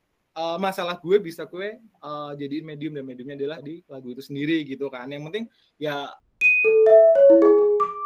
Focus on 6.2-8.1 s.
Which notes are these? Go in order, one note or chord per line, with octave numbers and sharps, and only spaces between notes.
D#7
A4
E5
C#5
E4
G#4
G#4
D6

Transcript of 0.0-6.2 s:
Eh, masalah gue bisa gue eh, jadiin medium dan mediumnya adalah di lagu itu sendiri gitu kan. Yang penting ya